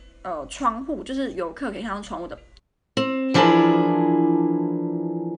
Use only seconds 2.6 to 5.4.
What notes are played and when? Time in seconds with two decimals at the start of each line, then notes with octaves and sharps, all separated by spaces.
2.97 C4
3.34 E3 F3 D4 E4 G#4 A#4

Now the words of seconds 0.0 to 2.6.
呃窗户，就是游客可以看到窗户的